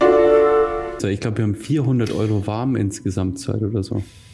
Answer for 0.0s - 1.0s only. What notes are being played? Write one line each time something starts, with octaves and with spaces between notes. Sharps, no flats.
D4 F4 F#4 A4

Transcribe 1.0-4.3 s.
Ich glaube, wir haben 400 Euro warm insgesamt Zeit oder so.